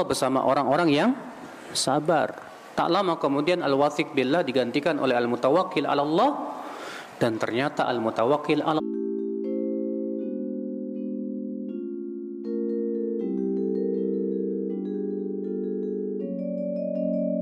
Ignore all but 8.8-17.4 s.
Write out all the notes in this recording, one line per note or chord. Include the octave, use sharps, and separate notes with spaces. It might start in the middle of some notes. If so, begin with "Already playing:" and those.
Already playing: A3 C#4 E4 G4
G4
G4
A3 C#4 E4 C5
G#3 B3 D4 F#4
G#3 B3 D4 F#4
A3 C#4 F4
A3 C#4 F4 A#4
A#4
A4
G3 C4 E4 G4
G4
A4
A#4
G3 C4 E4 A#4
A4
G#4
G4
G3 B3 D4 F4 G4
G#4
G4
A4
G#4
G3 B3 D4 F4 A4
G#4
G#4
F#3 A#3 C#4 C#5
D5
D5
D#5
F#3 A#3 C#4 D#5
D5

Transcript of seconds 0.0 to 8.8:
bersama orang-orang yang sabar. Tak lama kemudian al-wathiq billah digantikan oleh al-mutawakkil ala Allah dan ternyata al-mutawakkil ala